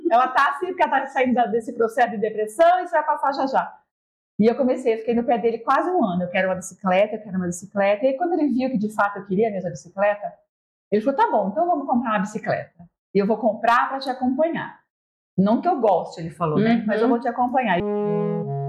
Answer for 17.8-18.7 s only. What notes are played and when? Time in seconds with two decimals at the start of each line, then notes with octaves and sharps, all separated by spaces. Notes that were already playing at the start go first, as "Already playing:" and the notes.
Already playing: G#3
18.01 E3
18.44 C#3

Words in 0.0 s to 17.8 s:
ela tá assim, porque ela tá saindo desse processo de depressão, isso vai passar já já. E eu comecei, eu fiquei no pé dele quase um ano, eu quero uma bicicleta, eu quero uma bicicleta. E aí, quando ele viu que de fato eu queria mesmo a bicicleta, ele falou, tá bom, então vamos comprar uma bicicleta. E eu vou comprar para te acompanhar. Não que eu goste, ele falou, né? Mas eu uhum. vou te acompanhar.